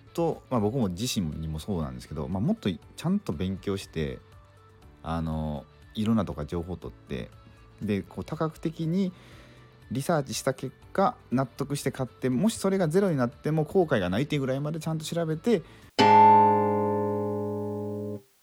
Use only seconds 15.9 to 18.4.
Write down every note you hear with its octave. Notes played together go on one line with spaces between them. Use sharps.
G#2 G#3 D4 A5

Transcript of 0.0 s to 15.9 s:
と、まあ、僕も自身にもそうなんですけど、まあ、もっとちゃんと勉強してあのいろんなとか情報を取ってでこう多角的にリサーチした結果納得して買ってもしそれがゼロになっても後悔がないっていうぐらいまでちゃんと調べて